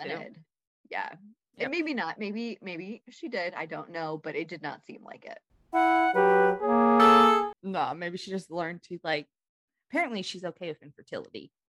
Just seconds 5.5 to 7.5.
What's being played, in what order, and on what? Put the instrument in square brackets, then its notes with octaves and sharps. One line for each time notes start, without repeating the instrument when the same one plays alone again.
[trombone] E4 [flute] F#5
[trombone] F#3 [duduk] G4 [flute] B4
[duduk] A#3 [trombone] G#4 [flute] C#5
[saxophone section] A4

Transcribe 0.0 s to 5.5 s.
presented. Yeah. Yep. And maybe not. Maybe, maybe she did. I don't know, but it did not seem like it.